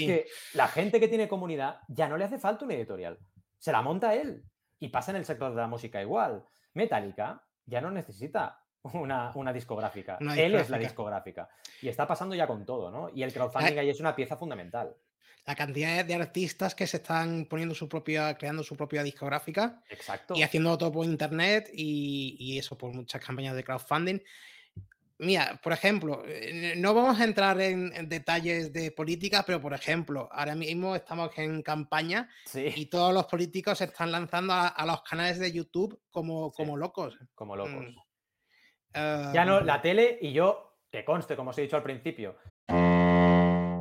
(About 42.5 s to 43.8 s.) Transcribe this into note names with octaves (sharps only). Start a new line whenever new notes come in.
F2